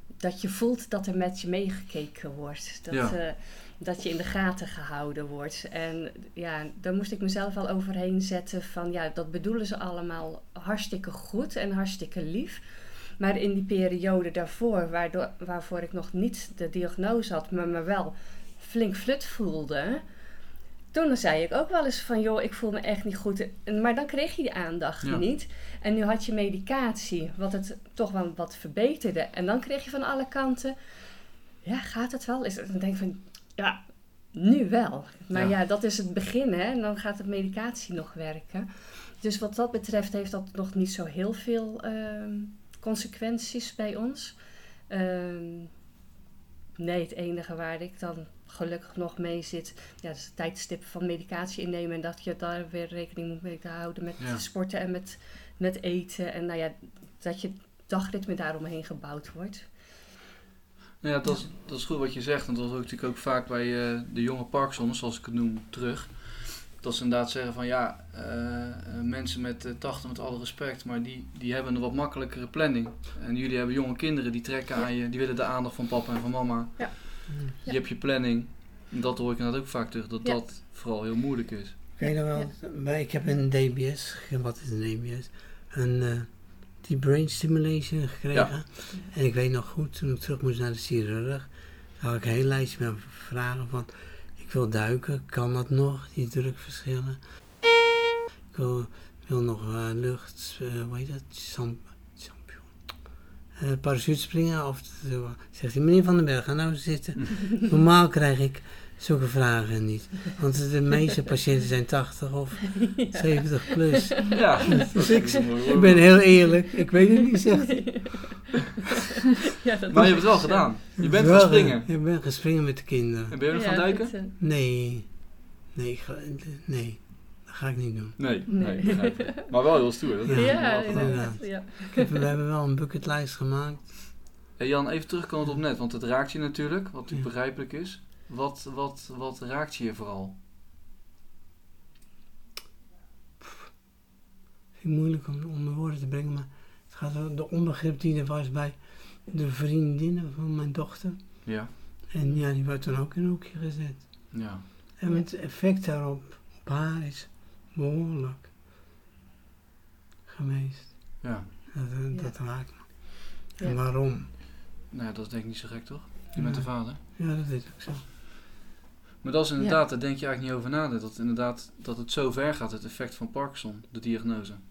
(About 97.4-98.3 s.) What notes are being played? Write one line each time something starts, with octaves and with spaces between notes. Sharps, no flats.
A#4